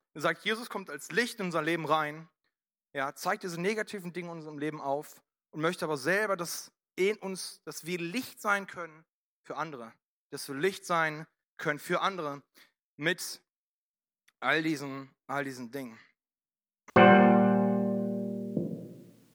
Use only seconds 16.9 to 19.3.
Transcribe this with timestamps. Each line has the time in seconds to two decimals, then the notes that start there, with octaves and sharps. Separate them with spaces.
16.96 A#2 G3 C5 F#5